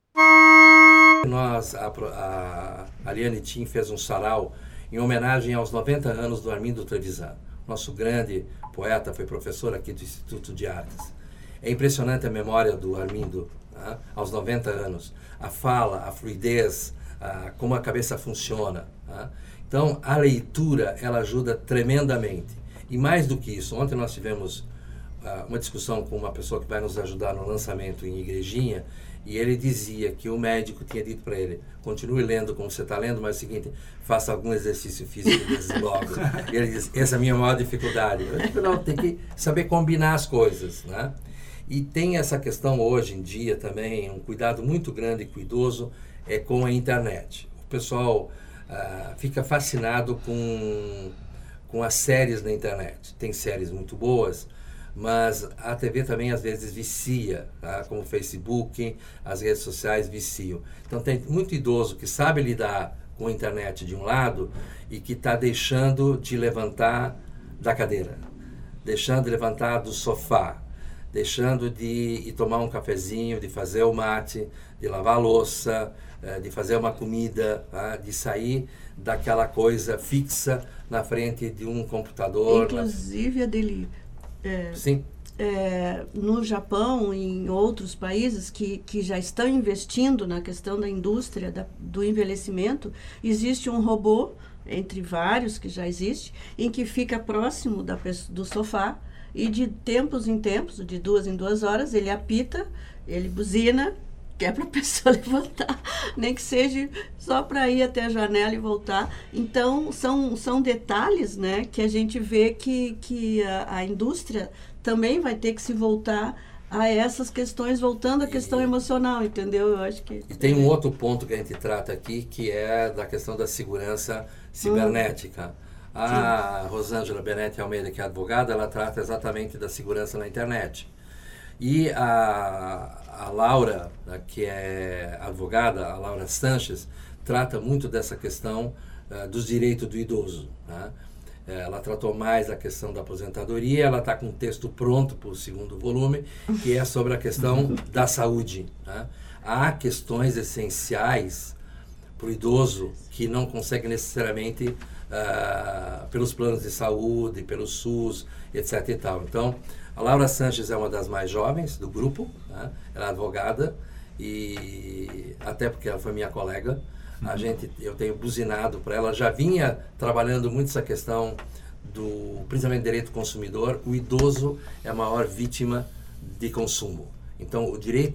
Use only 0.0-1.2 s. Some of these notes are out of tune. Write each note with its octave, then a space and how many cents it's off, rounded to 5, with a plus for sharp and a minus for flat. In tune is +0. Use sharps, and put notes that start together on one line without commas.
D#4 +35 C#6 -30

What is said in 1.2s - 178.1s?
nós, a, a, a Liane Tim fez um sarau em homenagem aos 90 anos do Armindo Trevisan. Nosso grande poeta, foi professor aqui do Instituto de Artes. É impressionante a memória do Armindo, tá? aos 90 anos. A fala, a fluidez, como a cabeça funciona. Tá? Então, a leitura, ela ajuda tremendamente. E mais do que isso, ontem nós tivemos uh, uma discussão com uma pessoa que vai nos ajudar no lançamento em Igrejinha, e ele dizia que o médico tinha dito para ele: continue lendo como você está lendo, mas é o seguinte, faça algum exercício físico desde logo. e ele diz: essa é a minha maior dificuldade. Eu digo, não, tem que saber combinar as coisas, né? E tem essa questão hoje em dia também, um cuidado muito grande e cuidoso é com a internet. O pessoal uh, fica fascinado com, com as séries na internet. Tem séries muito boas, mas a TV também às vezes vicia, tá? como o Facebook, as redes sociais viciam. Então tem muito idoso que sabe lidar com a internet de um lado e que está deixando de levantar da cadeira, deixando de levantar do sofá, deixando de ir tomar um cafezinho, de fazer o mate, de lavar a louça, eh, de fazer uma comida, tá? de sair daquela coisa fixa na frente de um computador. Inclusive, Adeli, é, Sim. É, no Japão e em outros países que, que já estão investindo na questão da indústria da, do envelhecimento, existe um robô, entre vários que já existe, em que fica próximo da, do sofá e de tempos em tempos, de duas em duas horas, ele apita, ele buzina que é para a pessoa levantar, nem que seja só para ir até a janela e voltar. Então, são, são detalhes né, que a gente vê que, que a, a indústria também vai ter que se voltar a essas questões, voltando à questão emocional, entendeu? Eu acho que. E tem um outro ponto que a gente trata aqui, que é da questão da segurança cibernética. Hum. A Sim. Rosângela Benetti Almeida, que é advogada, ela trata exatamente da segurança na internet. E a, a Laura, né, que é advogada, a Laura Sanches, trata muito dessa questão uh, dos direitos do idoso. Né? Ela tratou mais a questão da aposentadoria, ela está com um texto pronto para o segundo volume, que é sobre a questão da saúde. Né? Há questões essenciais para o idoso que não consegue necessariamente uh, pelos planos de saúde, pelo SUS, etc. E tal. Então, a Laura Sanches é uma das mais jovens do grupo, né? ela é advogada e até porque ela foi minha colega, a uhum. gente eu tenho buzinado para ela, já vinha trabalhando muito essa questão do principalmente direito do consumidor. O idoso é a maior vítima de consumo. Então, o direito